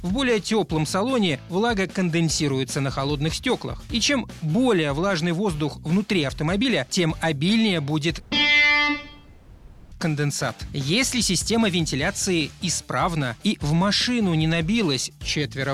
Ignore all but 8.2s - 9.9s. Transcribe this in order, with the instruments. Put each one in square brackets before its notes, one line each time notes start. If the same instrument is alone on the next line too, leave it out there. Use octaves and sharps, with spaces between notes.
[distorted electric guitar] D4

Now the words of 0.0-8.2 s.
В более теплом салоне влага конденсируется на холодных стеклах. И чем более влажный воздух внутри автомобиля, тем обильнее будет